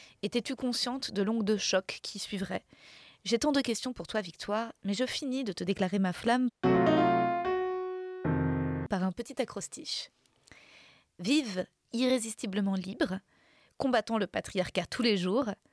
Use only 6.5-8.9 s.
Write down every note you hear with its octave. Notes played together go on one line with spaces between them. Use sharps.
C3 F#3 A3 F#4
F4
D#4
F4
F#4
F2 C3 D#3